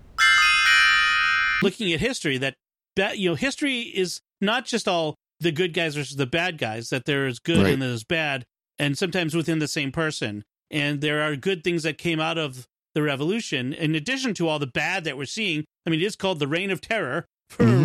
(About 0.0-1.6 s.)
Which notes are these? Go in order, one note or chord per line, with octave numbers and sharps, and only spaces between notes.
E6 F6 G6 A6 C7 F#7
D#6 D#7
F#6 A#6 D7 D#7 F#7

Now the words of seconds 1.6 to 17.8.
looking at history. That that you know history is not just all the good guys versus the bad guys. That there is good Right. and there's bad, and sometimes within the same person. And there are good things that came out of the revolution, in addition to all the bad that we're seeing. I mean, it is called the Reign of Terror for a Mhm.